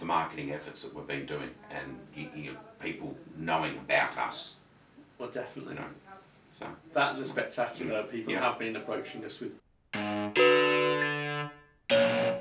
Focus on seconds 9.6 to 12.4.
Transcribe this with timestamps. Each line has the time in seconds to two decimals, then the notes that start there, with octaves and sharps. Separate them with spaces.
9.95 G#2
10.37 D3 F#4 B4
11.02 A6
11.91 B1 A#2 C#5